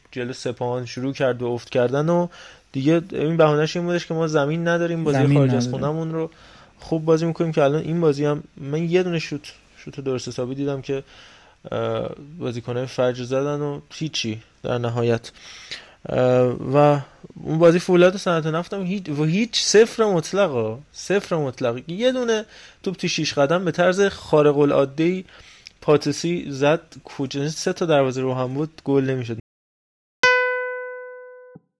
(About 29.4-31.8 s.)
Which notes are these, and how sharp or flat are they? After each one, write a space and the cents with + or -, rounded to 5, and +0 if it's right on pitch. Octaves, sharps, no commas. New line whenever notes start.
B4 +25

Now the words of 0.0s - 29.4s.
جلو سپاهان شروع کرد و افت کردن و دیگه این بهانهش این بودش که ما زمین نداریم بازی خارج از خونمون رو خوب بازی می‌کنیم که الان این بازی هم من یه دونه شوت شوت درست حسابی دیدم که بازیکنه فجر زدن و هیچی در نهایت. و اون بازی فولاد صنعت نفتم هیچ و هیچ صفر مطلق صفر مطلق یه دونه توپ تو شیش قدم به طرز خارق العاده پاتسی زد. کجا سه تا دروازه رو هم بود گل نمی‌شد.